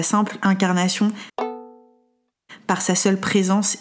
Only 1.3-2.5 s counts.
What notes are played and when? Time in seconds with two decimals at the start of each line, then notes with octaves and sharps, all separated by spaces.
1.38 B3 A4